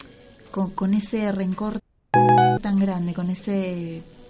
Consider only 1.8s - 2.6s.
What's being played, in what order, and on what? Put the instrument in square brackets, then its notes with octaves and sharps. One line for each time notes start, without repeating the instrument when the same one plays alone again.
[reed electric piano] B2 G#3 D#4 F#4 B4 [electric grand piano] G#5
[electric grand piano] G#5
F#5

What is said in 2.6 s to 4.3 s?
tan grande, con ese